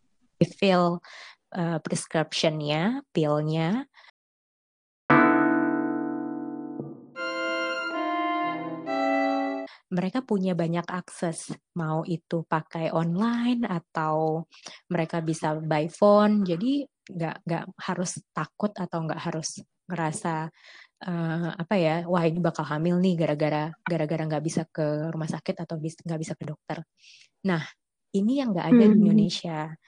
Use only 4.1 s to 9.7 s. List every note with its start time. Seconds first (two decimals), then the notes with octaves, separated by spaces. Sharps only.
5.10 D3 B3 D#4 E4
7.17 E4 C5 F6
7.93 D#4 F4
8.44 C3 E3
8.87 C#4 G4 E5